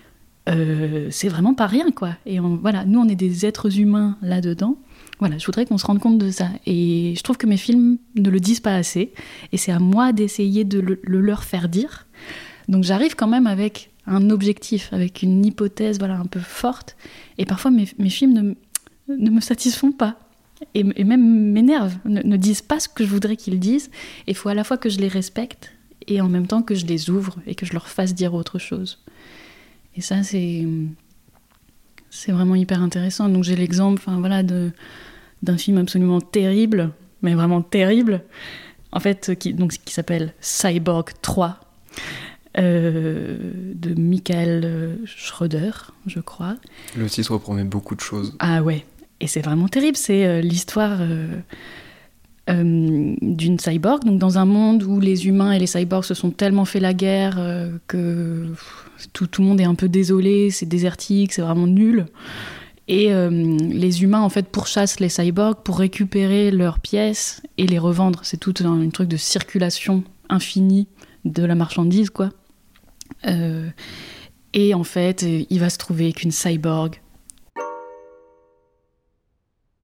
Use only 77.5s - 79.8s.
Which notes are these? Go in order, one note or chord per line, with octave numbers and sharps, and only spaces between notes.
E4 G#4 B4 D5 C#6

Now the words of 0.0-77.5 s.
euh, c'est vraiment pas rien quoi. Et voilà, nous on est des êtres humains là-dedans. Voilà, je voudrais qu'on se rende compte de ça. Et je trouve que mes films ne le disent pas assez. Et c'est à moi d'essayer de le, leur faire dire. Donc j'arrive quand même avec un objectif, avec une hypothèse voilà, un peu forte. Et parfois mes, films ne, ne, me satisfont pas. Et, même m'énervent, ne, disent pas ce que je voudrais qu'ils disent. Il faut à la fois que je les respecte et en même temps que je les ouvre et que je leur fasse dire autre chose. Et ça, c'est, c'est vraiment hyper intéressant. Donc j'ai l'exemple enfin, voilà, d'un film absolument terrible, mais vraiment terrible, en fait, qui, donc, qui s'appelle Cyborg 3. Euh, de Michael Schroeder, je crois. Le titre promet beaucoup de choses. Ah ouais, et c'est vraiment terrible. C'est euh, l'histoire euh, d'une cyborg, donc dans un monde où les humains et les cyborgs se sont tellement fait la guerre que tout, tout, le monde est un peu désolé, c'est désertique, c'est vraiment nul. Et les humains, en fait, pourchassent les cyborgs pour récupérer leurs pièces et les revendre. C'est tout un, un truc de circulation infinie de la marchandise, quoi. Euh, et en fait, il va se trouver qu'une cyborg